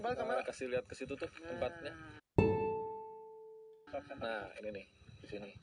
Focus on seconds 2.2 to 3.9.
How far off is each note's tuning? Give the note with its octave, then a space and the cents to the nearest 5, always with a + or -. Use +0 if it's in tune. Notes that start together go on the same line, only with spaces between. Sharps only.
A4 +0 A5 +0